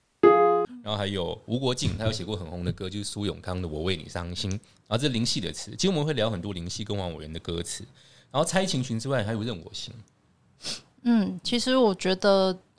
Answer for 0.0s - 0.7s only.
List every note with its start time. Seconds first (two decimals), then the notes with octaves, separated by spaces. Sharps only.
0.23 F4 G#4